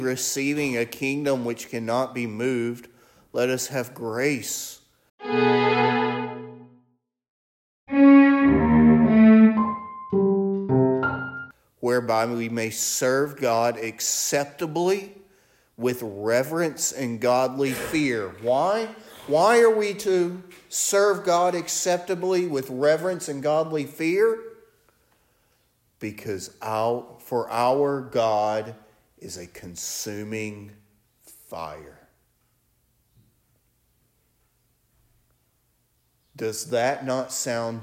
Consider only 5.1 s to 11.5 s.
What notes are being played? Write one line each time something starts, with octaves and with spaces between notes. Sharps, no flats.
B2 B3 G#4 A4
C#4
D#2
A3
C6
G3
C3
F6